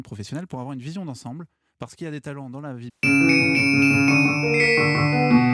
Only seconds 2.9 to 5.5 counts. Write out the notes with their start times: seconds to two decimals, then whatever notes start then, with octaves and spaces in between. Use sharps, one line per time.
3.03 C#3 D7 E7
3.21 E3
3.29 C#7 D#7
3.38 C#3
3.55 C#3 D7 E7
3.73 C#3
3.82 D7 E7
3.90 C#3
4.08 D3 C#7 D#7
4.25 D3
4.43 A#3
4.54 C7
4.60 A#3 B6 C#7
4.77 D3
4.95 D3
5.12 B3
5.30 B2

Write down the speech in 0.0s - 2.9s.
professionnel, pour avoir une vision d'ensemble, parce qu'il y a des talents dans la vie